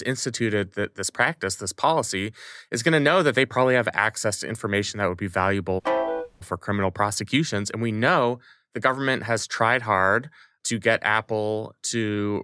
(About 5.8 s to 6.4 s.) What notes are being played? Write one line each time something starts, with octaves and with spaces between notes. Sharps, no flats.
A3 C#4 E4 G4 C5
B4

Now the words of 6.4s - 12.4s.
for criminal prosecutions. And we know the government has tried hard to get Apple to